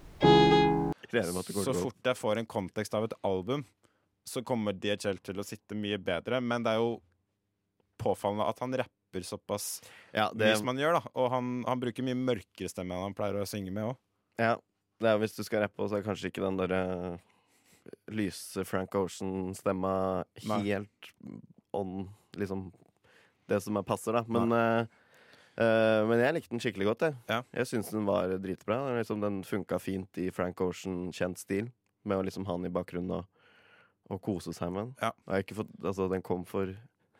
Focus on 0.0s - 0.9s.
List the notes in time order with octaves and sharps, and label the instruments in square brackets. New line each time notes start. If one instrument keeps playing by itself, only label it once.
[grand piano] C#2 C#3 E3 [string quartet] G#4